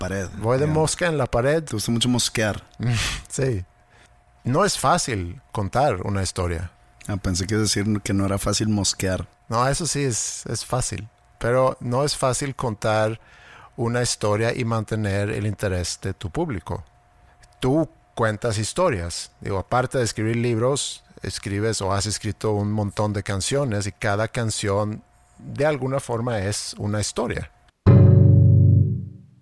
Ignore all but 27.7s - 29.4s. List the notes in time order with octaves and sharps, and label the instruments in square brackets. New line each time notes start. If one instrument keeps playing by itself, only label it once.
[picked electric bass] G2 B2 D3 F#3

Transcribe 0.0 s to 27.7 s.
pared. Voy de mosca en la pared. Te gusta mucho mosquear. sí. No es fácil contar una historia. Ah, pensé que decir que no era fácil mosquear. No, eso sí es, es fácil. Pero no es fácil contar una historia y mantener el interés de tu público. Tú cuentas historias. Digo, aparte de escribir libros, escribes o has escrito un montón de canciones y cada canción de alguna forma es una historia.